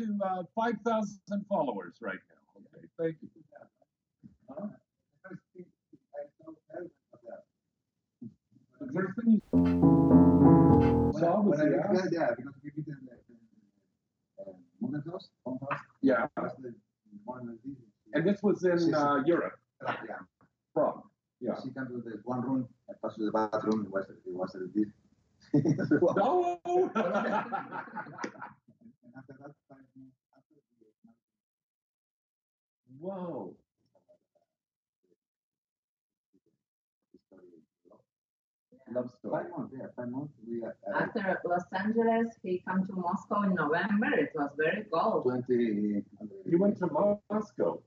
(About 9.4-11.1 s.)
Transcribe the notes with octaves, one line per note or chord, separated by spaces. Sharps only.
F2
C#3 E3
F2
C#3 E3
E1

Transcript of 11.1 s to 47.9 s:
saw was the ass? Yeah, because we did the uh, Mountain House, Home House, Yeah. was the one of these. And this was in uh, Europe, yeah. Prague. Yeah. She came to the one room, I passed to the bathroom, it was, it was uh, this. No! And after that, five minutes after the Whoa. Love story. Five months, yeah, five months. We uh, uh, After Los Angeles, he come to Moscow in November. It was very cold. 20. You went to Moscow.